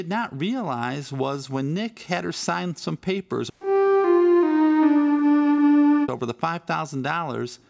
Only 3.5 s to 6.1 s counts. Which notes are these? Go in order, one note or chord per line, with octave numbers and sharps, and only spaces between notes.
G4
F4
D#4
D4
D4
D4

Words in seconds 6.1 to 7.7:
over the $5,000,